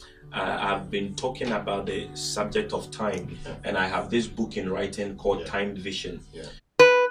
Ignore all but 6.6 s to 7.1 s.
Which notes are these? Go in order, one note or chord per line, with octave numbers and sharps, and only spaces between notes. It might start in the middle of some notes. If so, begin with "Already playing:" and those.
B4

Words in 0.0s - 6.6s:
uh, I've been talking about the subject of time and I have this book in writing called Yeah. Time Vision Yeah.